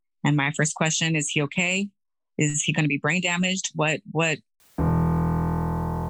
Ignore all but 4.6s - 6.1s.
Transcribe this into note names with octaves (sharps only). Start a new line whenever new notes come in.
E1